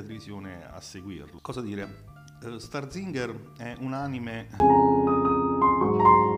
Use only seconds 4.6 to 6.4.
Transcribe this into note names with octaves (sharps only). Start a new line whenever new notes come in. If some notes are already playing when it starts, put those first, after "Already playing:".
Already playing: F2 C#3 G#3 G#5
A#5
D#6
D#6
C6
G#2 F#3 C#6
A#5
C6